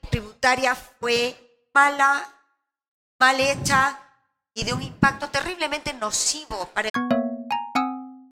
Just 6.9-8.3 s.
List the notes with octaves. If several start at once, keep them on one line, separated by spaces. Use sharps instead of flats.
B3 C#6 G#6
A#3 B3 C#5 E5
G#5 A#5
C4 F#5 G#5 D#6 E6